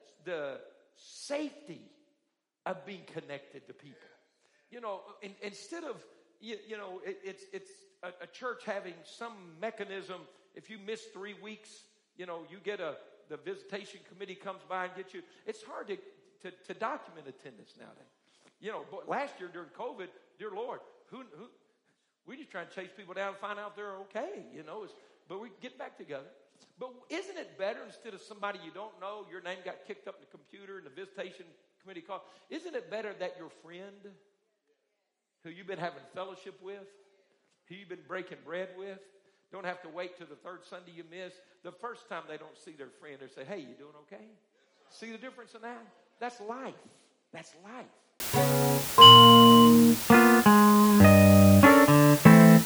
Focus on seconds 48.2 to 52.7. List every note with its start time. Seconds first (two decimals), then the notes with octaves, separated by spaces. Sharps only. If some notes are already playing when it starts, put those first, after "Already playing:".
48.33 C#3 B3 C#4
48.98 A#2 D#3 A#3 C6 F#7
50.10 A#3 B3 F4
50.46 G#3
51.00 G2 D#5
51.63 C#4 D4 F4 A4 A#4
51.88 D3
52.25 E3 A3 C4 E4 A4 C5